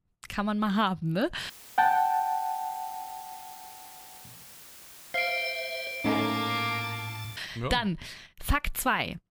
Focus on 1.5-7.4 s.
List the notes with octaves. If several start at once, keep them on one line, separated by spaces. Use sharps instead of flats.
F#5 G5 A5
C5 E5 F5 C7 D7
A2 A3 A#3 C#4 D#4 A5 D6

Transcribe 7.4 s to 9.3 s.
ja. Dann, Fakt 2.